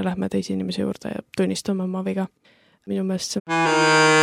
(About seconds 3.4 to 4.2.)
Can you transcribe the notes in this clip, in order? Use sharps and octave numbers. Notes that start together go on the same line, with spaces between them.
E3
D#3